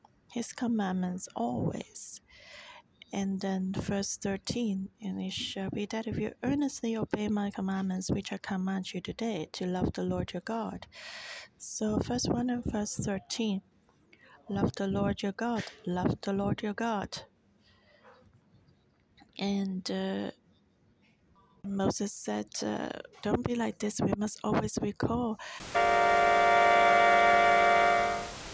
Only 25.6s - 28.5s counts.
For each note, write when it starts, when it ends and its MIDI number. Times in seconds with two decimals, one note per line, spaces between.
25.76 28.35 54
25.76 28.35 56
25.76 28.35 63
25.76 28.35 70
25.76 28.35 74
25.76 28.35 77